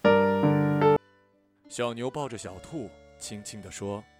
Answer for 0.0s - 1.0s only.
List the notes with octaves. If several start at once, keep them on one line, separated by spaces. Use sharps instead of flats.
G2 A#4 D5
D3
A4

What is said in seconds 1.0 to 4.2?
小牛抱着小兔，轻轻地说